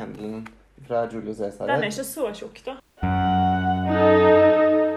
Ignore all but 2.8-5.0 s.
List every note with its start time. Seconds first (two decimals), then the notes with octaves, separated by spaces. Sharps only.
3.03 F#2 F#5
3.87 D#4 A4 D#5